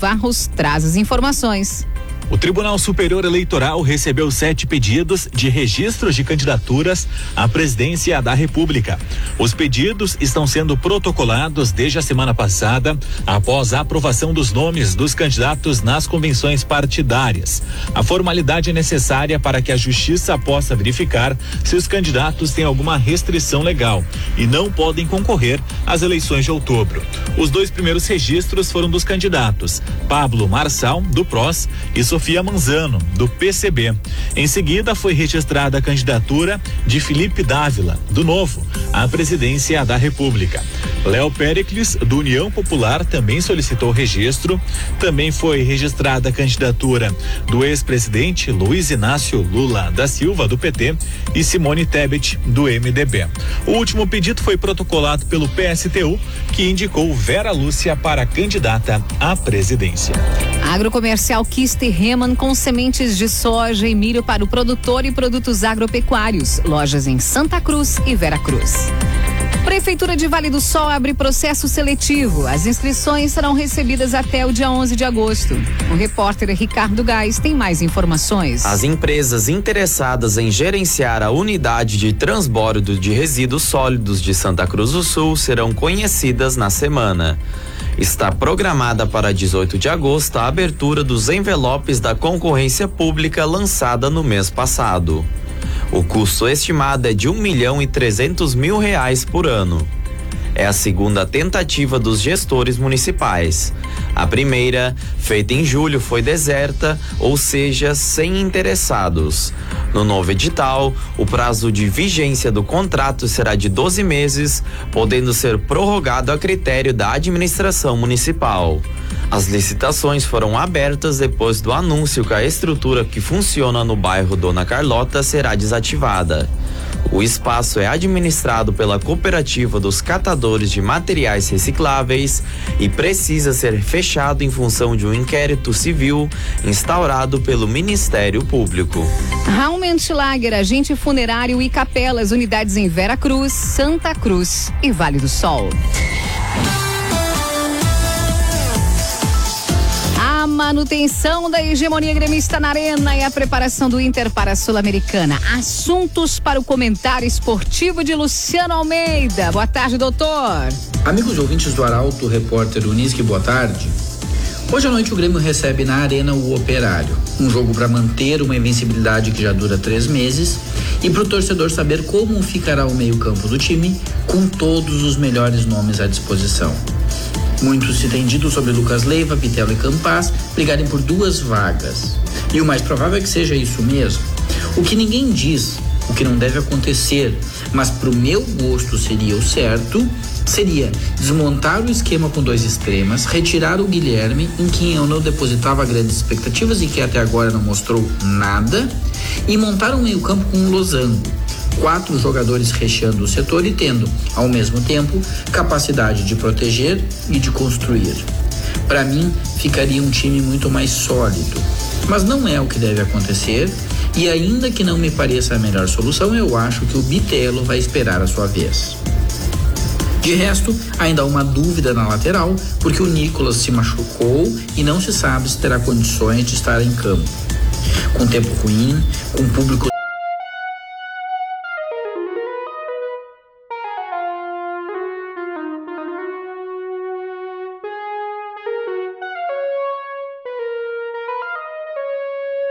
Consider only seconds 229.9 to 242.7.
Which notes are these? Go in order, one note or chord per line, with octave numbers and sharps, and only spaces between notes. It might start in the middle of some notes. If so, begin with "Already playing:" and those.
Already playing: F5
F#5
F5
D#5
A#4
G#4
F4
F#4
A#4
B4
D#5
B4
B4
A#4
G#4
F#4
F4
G#4
F#4
F4
D#4
F4
D#4
F4
F#4
G#4
G#4
A#4
F#4
F#5
F5
C#5
B4
A#4
A#4
B4
F5
D#5
D#5
C#5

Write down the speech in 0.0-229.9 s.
Varros traz as informações. O Tribunal Superior Eleitoral recebeu sete pedidos de registros de candidaturas à presidência da República. Os pedidos estão sendo protocolados desde a semana passada, após a aprovação dos nomes dos candidatos nas convenções partidárias. A formalidade é necessária para que a Justiça possa verificar se os candidatos têm alguma restrição legal e não podem concorrer às eleições de outubro. Os dois primeiros registros foram dos candidatos Pablo Marçal, do PROS, e Sofia Sofia Manzano, do PCB. Em seguida, foi registrada a candidatura de Felipe Dávila, do Novo, à presidência da República. Léo Pericles, do União Popular, também solicitou registro. Também foi registrada a candidatura do ex-presidente Luiz Inácio Lula da Silva, do PT, e Simone Tebet, do MDB. O último pedido foi protocolado pelo PSTU, que indicou Vera Lúcia para candidata à presidência. Agrocomercial Kiste Reman com sementes de soja e milho para o produtor e produtos agropecuários. Lojas em Santa Cruz e Vera Cruz. Prefeitura de Vale do Sol abre processo seletivo. As inscrições serão recebidas até o dia 11 de agosto. O repórter Ricardo Gás tem mais informações. As empresas interessadas em gerenciar a unidade de transbordo de resíduos sólidos de Santa Cruz do Sul serão conhecidas na semana. Está programada para 18 de agosto a abertura dos envelopes da concorrência pública lançada no mês passado. O custo estimado é de um milhão e trezentos mil reais por ano. É a segunda tentativa dos gestores municipais. A primeira, feita em julho, foi deserta, ou seja, sem interessados. No novo edital, o prazo de vigência do contrato será de 12 meses, podendo ser prorrogado a critério da administração municipal. As licitações foram abertas depois do anúncio que a estrutura que funciona no bairro Dona Carlota será desativada. O espaço é administrado pela Cooperativa dos Catadores de Materiais Recicláveis e precisa ser fechado em função de um inquérito civil instaurado pelo Ministério Público. Raumenschlager, agente funerário e capelas, unidades em Vera Cruz, Santa Cruz e Vale do Sol. Manutenção da hegemonia gremista na arena e a preparação do Inter para a Sul-Americana. Assuntos para o comentário esportivo de Luciano Almeida. Boa tarde, doutor. Amigos ouvintes do Arauto, repórter Unisque, boa tarde. Hoje à noite o Grêmio recebe na Arena o Operário. Um jogo para manter uma invencibilidade que já dura três meses e para o torcedor saber como ficará o meio-campo do time com todos os melhores nomes à disposição. Muito se tem dito sobre Lucas Leiva, Pitelo e Campas brigarem por duas vagas. E o mais provável é que seja isso mesmo. O que ninguém diz, o que não deve acontecer, mas pro meu gosto seria o certo, seria desmontar o esquema com dois extremas, retirar o Guilherme, em quem eu não depositava grandes expectativas e que até agora não mostrou nada, e montar um meio-campo com um losango quatro jogadores recheando o setor e tendo, ao mesmo tempo, capacidade de proteger e de construir. Para mim, ficaria um time muito mais sólido. Mas não é o que deve acontecer, e ainda que não me pareça a melhor solução, eu acho que o Bitelo vai esperar a sua vez. De resto, ainda há uma dúvida na lateral, porque o Nicolas se machucou e não se sabe se terá condições de estar em campo com tempo ruim, com público